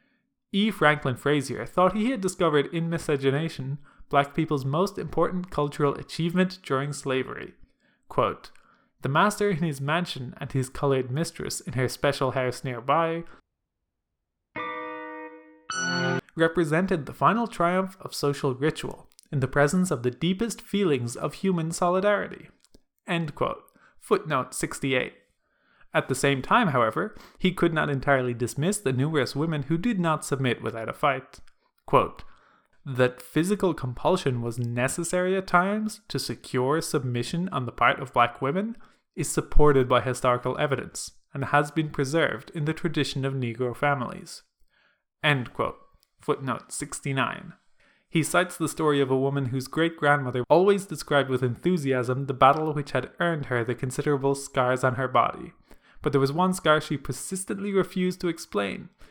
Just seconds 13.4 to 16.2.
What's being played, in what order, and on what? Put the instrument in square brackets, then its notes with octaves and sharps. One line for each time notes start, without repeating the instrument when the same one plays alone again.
[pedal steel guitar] D#4 B4 D6
[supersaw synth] C3 F3 [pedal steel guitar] E6 [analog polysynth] F#6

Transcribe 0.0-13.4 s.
E. Franklin Frazier thought he had discovered in miscegenation black people's most important cultural achievement during slavery. Quote, the master in his mansion and his colored mistress in her special house nearby